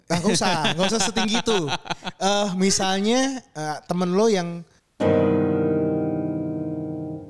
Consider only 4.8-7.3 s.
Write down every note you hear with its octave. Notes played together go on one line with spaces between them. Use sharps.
E2 G2 C3 D#3 G#3 B3